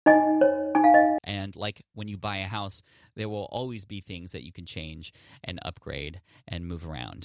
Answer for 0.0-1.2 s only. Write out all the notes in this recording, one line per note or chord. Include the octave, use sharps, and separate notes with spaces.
D#4 D#5 G#5
C#5
D#4 G#5
F5
D#5